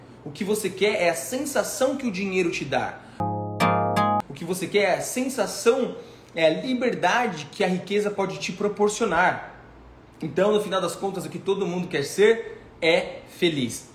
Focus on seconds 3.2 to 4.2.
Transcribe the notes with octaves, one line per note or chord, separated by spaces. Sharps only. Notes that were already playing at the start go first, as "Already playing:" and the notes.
Already playing: G#2 F3 G#3 D#4
G#2 F3 G#3 A#3 D#4 A#4
G#3 G#4